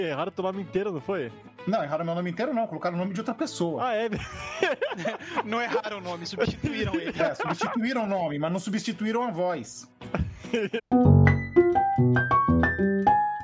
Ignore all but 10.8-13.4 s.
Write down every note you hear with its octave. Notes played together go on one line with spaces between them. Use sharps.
B3
F#1
B6
F4
G5
B2
G6
C#6
E2
A6
G3
G#5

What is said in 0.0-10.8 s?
Erraram teu nome inteiro, não foi? Não, erraram meu nome inteiro não, colocaram o nome de outra pessoa. Ah, é. Não erraram o nome, substituíram ele. É, substituíram o nome, mas não substituíram a voz.